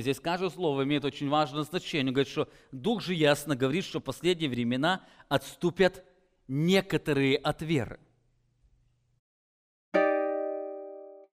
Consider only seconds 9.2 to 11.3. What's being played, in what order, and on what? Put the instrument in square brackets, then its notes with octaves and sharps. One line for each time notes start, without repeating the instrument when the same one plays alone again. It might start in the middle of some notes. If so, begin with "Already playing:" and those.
[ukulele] D#4 G4 D5 D#5